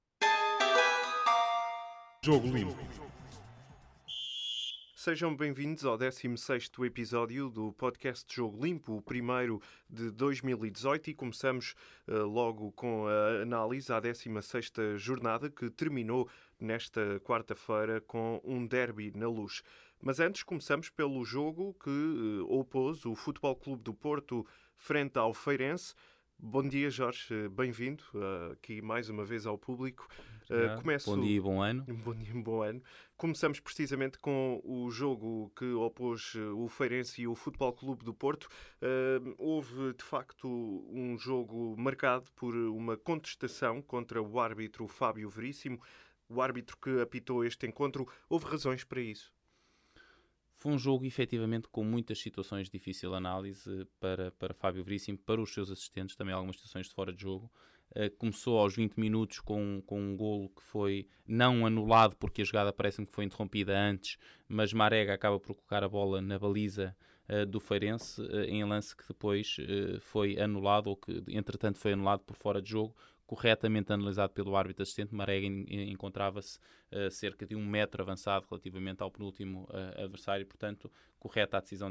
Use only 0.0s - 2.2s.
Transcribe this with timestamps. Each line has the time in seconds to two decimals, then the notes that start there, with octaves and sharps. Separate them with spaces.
0.21 G#4 D#5 A5
0.60 G4 E5 D6
0.75 B4 G#5
1.03 D#6
1.26 F5 A#5 D6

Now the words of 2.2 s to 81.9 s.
Jogo Limpo. Sejam bem-vindos ao 16º episódio do podcast Jogo Limpo, o primeiro de 2018 e começamos uh, logo com a análise à 16ª jornada que terminou nesta quarta-feira com um derby na luz. Mas antes começamos pelo jogo que uh, opôs o Futebol Clube do Porto frente ao Feirense. Bom dia, Jorge. Bem-vindo uh, aqui mais uma vez ao público. Uh, começo... Bom dia e bom ano. Bom dia e bom ano. Começamos precisamente com o jogo que opôs o Feirense e o Futebol Clube do Porto. Uh, houve, de facto, um jogo marcado por uma contestação contra o árbitro Fábio Veríssimo, o árbitro que apitou este encontro. Houve razões para isso? Foi um jogo, efetivamente, com muitas situações de difícil análise para, para Fábio Veríssimo, para os seus assistentes, também algumas situações de fora de jogo. Uh, começou aos 20 minutos com, com um golo que foi não anulado, porque a jogada parece-me que foi interrompida antes, mas Marega acaba por colocar a bola na baliza uh, do Feirense, uh, em lance que depois foi anulado, ou que entretanto foi anulado por fora de jogo, corretamente analisado pelo árbitro assistente, Marega encontrava-se uh, cerca de um metro avançado relativamente ao penúltimo uh, adversário, portanto, correta a decisão